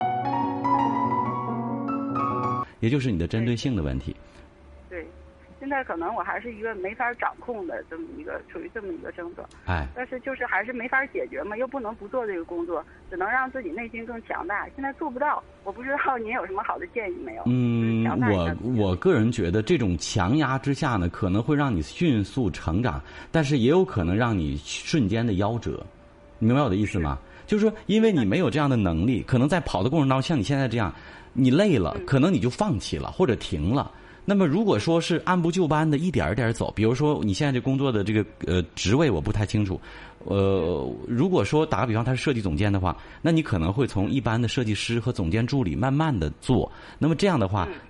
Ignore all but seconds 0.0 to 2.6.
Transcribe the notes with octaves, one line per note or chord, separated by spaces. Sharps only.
B2 F#5
C#4 G#5
A#5
B2
C#4 B5
G#5
A#5
A#3
B5
B2
B5
B2 C#6
A#3
C#4
C#4 E6
B2
D#6
C#6
B2
C#6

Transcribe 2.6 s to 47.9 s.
也就是你的针对性的问题。对。现在可能我还是一个没法掌控的这么一个，处于这么一个症状。哎，但是就是还是没法解决嘛，又不能不做这个工作，只能让自己内心更强大。现在做不到，我不知道您有什么好的建议没有？嗯，我我个人觉得这种强压之下呢，可能会让你迅速成长，但是也有可能让你瞬间的夭折。你明白我的意思吗？就是说，因为你没有这样的能力，可能在跑的过程当中，像你现在这样，你累了，可能你就放弃了或者停了。那么，如果说是按部就班的一点一点走，比如说你现在这工作的这个呃职位我不太清楚，呃，如果说打个比方他是设计总监的话，那你可能会从一般的设计师和总监助理慢慢的做。那么这样的话，